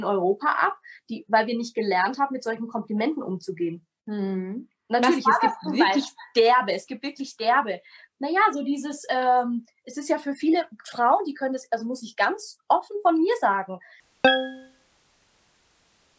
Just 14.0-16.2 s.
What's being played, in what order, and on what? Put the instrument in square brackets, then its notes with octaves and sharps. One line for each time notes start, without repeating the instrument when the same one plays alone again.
[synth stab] C4 G#6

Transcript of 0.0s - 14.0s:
Europa ab, die, weil wir nicht gelernt haben, mit solchen Komplimenten umzugehen. Hm. Natürlich, es gibt wirklich derbe, es gibt wirklich derbe. naja, so dieses, ähm, es ist ja für viele Frauen, die können das, also muss ich ganz offen von mir sagen,